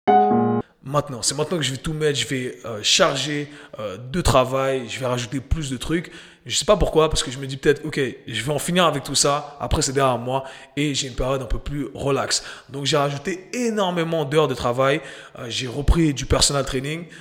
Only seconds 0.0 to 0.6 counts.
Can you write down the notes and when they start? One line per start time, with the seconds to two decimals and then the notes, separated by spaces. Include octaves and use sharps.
0.08 G#3 F#5
0.31 A#2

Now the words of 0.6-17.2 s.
maintenant. C'est maintenant que je vais tout mettre, je vais euh, charger euh, de travail, je vais rajouter plus de trucs. Je sais pas pourquoi, parce que je me dis peut-être, ok, je vais en finir avec tout ça, après c'est derrière moi, et j'ai une période un peu plus relaxe. Donc j'ai rajouté énormément d'heures de travail, euh, j'ai repris du personal training,